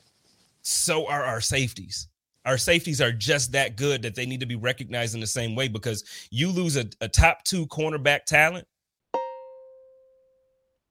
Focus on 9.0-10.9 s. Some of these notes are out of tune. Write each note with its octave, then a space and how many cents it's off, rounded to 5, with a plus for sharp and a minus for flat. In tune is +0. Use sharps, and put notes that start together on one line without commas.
C5 +0 A#5 +0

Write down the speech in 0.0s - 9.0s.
so are our safeties. Our safeties are just that good that they need to be recognized in the same way because you lose a, a top two cornerback talent